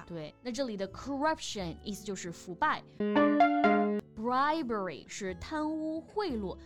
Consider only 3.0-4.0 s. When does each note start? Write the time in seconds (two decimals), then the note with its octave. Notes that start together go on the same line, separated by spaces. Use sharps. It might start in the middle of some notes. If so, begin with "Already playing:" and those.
Already playing: G#3
3.16 D4 D5
3.40 F5
3.64 G#3 F5